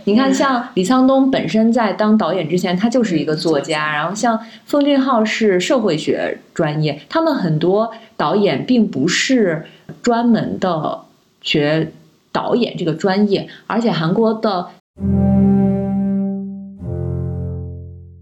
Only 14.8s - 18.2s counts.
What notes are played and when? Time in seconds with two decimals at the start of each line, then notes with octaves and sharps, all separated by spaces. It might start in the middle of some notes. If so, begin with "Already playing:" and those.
15.00 F2 C3 G3
16.81 F2 C3